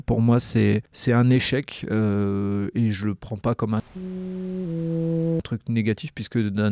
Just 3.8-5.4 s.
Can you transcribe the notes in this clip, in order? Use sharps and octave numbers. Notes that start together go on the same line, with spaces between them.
F#3
E3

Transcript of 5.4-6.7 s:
truc négatif puisque d'un